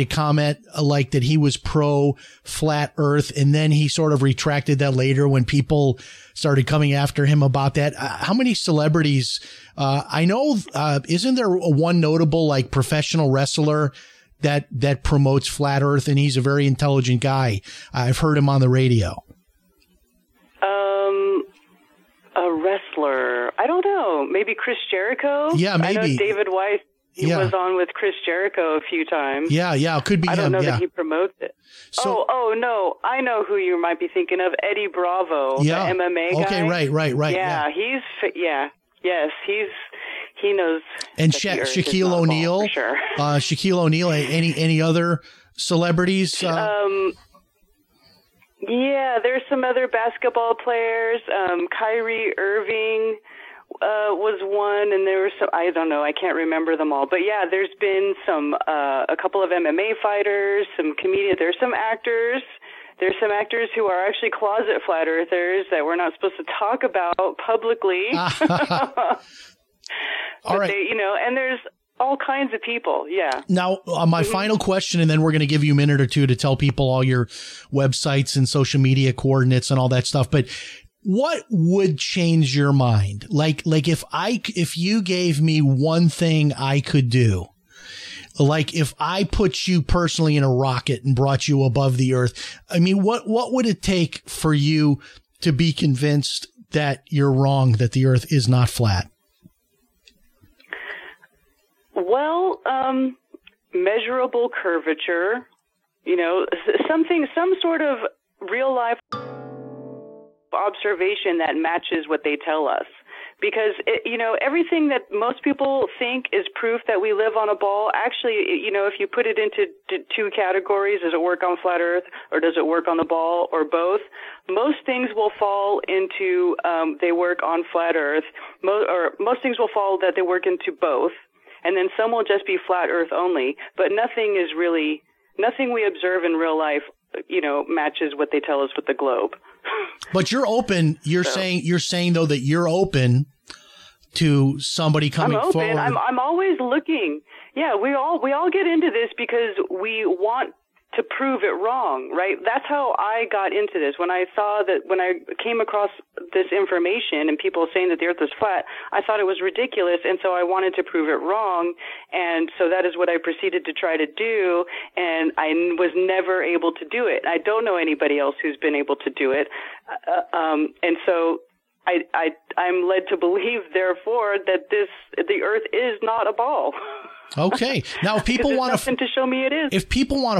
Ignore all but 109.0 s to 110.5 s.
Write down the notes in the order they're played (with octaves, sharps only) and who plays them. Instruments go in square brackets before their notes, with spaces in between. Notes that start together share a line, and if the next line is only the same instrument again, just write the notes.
[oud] C3 B3 C#4 [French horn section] E3 A3 D4 [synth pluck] D6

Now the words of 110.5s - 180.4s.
observation that matches what they tell us. Because it, you know everything that most people think is proof that we live on a ball. Actually, you know, if you put it into two categories, does it work on flat Earth or does it work on the ball or both? Most things will fall into um, they work on flat Earth. Mo- or most things will fall that they work into both, and then some will just be flat Earth only. But nothing is really nothing we observe in real life, you know, matches what they tell us with the globe. But you're open. You're saying you're saying though that you're open to somebody coming I'm open. forward. I'm I'm always looking. Yeah, we all we all get into this because we want to prove it wrong, right? That's how I got into this. When I saw that when I came across this information and people saying that the earth was flat, I thought it was ridiculous and so I wanted to prove it wrong and so that is what I proceeded to try to do and I was never able to do it. I don't know anybody else who's been able to do it. Uh, um and so I, I, I'm led to believe, therefore, that this the Earth is not a ball. okay. Now, if people want nothing to show me it is. if people want